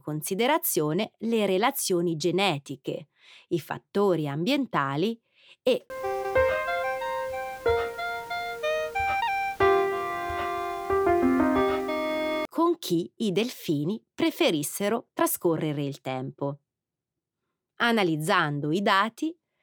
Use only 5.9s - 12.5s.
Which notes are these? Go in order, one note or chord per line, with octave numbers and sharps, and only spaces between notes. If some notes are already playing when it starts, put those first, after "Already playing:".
Already playing: C5
G4
G4
A#4 C5
D#5
F5
G5
A#5
G5
A#4 F5
F5
F5
D#5
G5
A#5
G5
F4 G4
F4
G4
F4
C4
D#4
D#4 G4
D#4